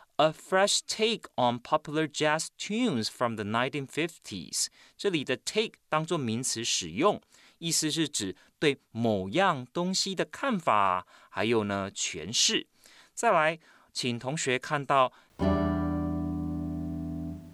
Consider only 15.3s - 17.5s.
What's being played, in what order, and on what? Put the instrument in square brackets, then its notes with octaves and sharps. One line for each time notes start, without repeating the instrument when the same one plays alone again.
[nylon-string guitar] E2 G3 D4 E5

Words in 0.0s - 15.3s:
A fresh take on popular jazz tunes from the 1950s。这里的 take 当做名词使用，意思是指对某样东西的看法，还有呢诠释。再来，请同学看到